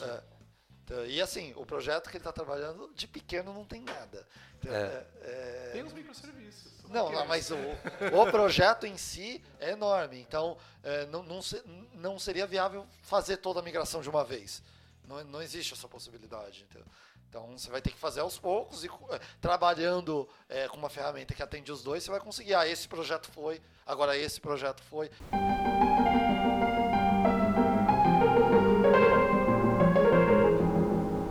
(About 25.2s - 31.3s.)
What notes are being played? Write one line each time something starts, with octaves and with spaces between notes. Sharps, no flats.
G2 G5
G3 G5
A#3 G5
A#3 G#5
A#3 G5
F5
A#3 G5
G3 F5
A#3
A#3 F5
A#3
G2 G5
G2
A#3 E5
G#2
A#3 G5
G#2
C3 G#5
F3 G5
C3 A#4
A#3 A#4
G2 A#4
G#3
G#3 C#5
C5
G2 A#4
G3 C5
G3
A#2
A#2
F3 C#5
G#3 C#5
A#4
F3 C5
G#2 A#4
E3 G#4
F2
F2
F2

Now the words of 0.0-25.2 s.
é. Então, e assim, o projeto que ele está trabalhando, de pequeno não tem nada. Então, É. é- é- Tem os microserviços. Não, não, mas o, o projeto em si é enorme. Então, é, não, não, se- não seria viável fazer toda a migração de uma vez. Não, não existe essa possibilidade. entendeu? Então, você vai ter que fazer aos poucos e é, trabalhando é, com uma ferramenta que atende os dois, você vai conseguir. Ah, esse projeto foi, agora esse projeto foi.